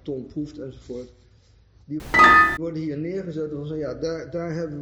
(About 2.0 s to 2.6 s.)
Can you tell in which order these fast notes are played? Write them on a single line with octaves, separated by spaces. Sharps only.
B6 D#6 A6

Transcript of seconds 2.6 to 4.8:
worden hier neergezet van zo, ja, daar, daar hebben